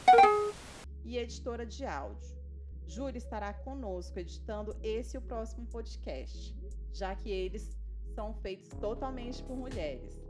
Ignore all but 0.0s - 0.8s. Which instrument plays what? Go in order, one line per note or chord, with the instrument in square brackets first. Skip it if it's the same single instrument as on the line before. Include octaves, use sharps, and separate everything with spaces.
[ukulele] F#5
A#4
G5
G#4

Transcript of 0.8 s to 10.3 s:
e editora de áudio. Júlia estará conosco editando esse e o próximo podcast, já que eles são feitos totalmente por mulheres.